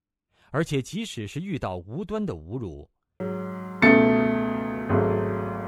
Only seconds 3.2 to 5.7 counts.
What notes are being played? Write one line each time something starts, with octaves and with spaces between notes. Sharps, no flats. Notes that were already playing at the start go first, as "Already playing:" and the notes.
Already playing: G#2 F#3
C#2 B2 A3 A6 C#7
G#1 G#2 F#3 A3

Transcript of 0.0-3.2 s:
而且，即使是遇到无端的侮辱，